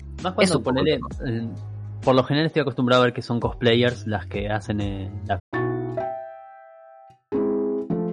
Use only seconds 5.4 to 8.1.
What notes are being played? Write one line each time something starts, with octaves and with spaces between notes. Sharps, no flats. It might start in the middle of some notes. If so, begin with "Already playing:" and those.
B1 E4 F#4 C#6 A6
E5 G5
G#3 C4 E4
F3 A3